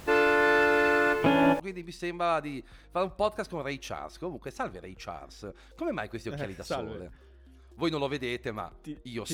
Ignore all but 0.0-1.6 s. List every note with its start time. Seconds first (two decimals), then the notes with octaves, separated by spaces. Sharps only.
0.07 D4 F4 A4 A5
1.24 E3 C#4 D4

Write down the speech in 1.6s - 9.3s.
Quindi mi sembra di fare un podcast con Ray Charles. Comunque, salve Ray Charles. Come mai questi occhiali da sole? Voi non lo vedete, ma ti, io ti sì.